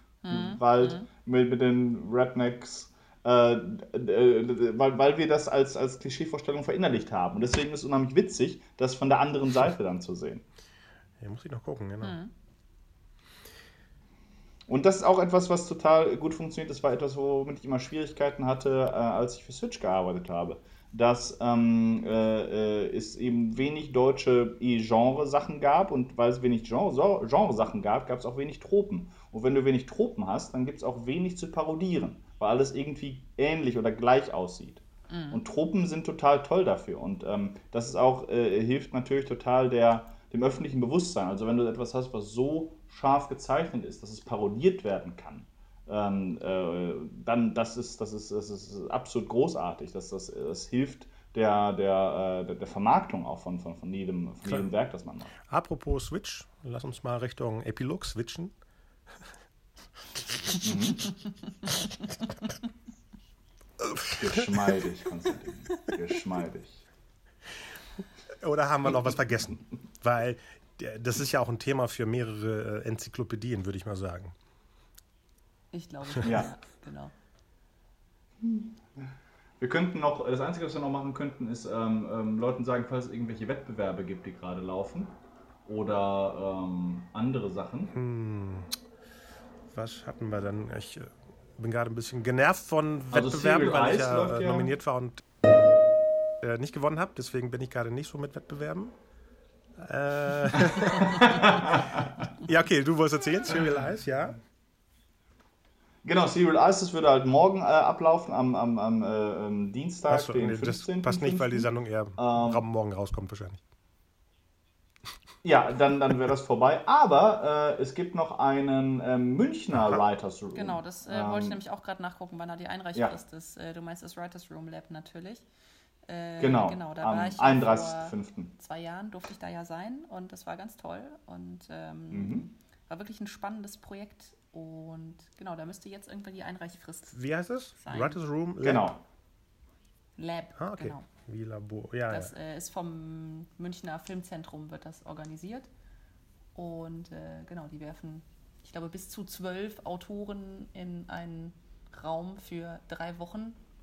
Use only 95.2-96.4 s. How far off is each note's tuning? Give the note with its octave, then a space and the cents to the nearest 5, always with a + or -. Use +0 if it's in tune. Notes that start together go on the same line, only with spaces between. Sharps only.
D#5 +5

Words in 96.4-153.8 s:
äh, nicht gewonnen habe. Deswegen bin ich gerade nicht so mit Wettbewerben. Äh. ja, okay, du wolltest erzählen, Serial Ice, ja. Genau, Serial Ice, das würde halt morgen äh, ablaufen, am, am, am äh, Dienstag, so, den nee, 15. Das passt nicht, weil die Sendung eher ähm, morgen rauskommt wahrscheinlich. Ja, dann, dann wäre das vorbei. Aber äh, es gibt noch einen äh, Münchner. Writers Room. Genau, das äh, wollte ich ähm, nämlich auch gerade nachgucken, wann da die Einreichfrist ja. ist. Äh, du meinst das Writers Room Lab natürlich. Äh, genau, genau, da am war ich 31.05. zwei Jahren durfte ich da ja sein und das war ganz toll und ähm, mhm. war wirklich ein spannennes Projekt und genau, da müsste jetzt irgendwann die Einreichfrist Wie heißt es? Writers Room Lab. Genau. Lab, ah, okay. genau. Wie Labor, ja. Das. Äh, ist vom Münchner Filmzentrum wird das organisiert und äh, genau, die werfen, ich glaube, bis zu zwölf Autoren in einen Raum für drei Wochen,